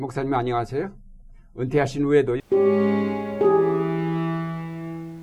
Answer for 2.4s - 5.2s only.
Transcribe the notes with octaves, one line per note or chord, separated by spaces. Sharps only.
G#2 G#3 C#4 G4
E3 G4 G#4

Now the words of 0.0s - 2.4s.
목사님 안녕하세요. 은퇴하신 후에도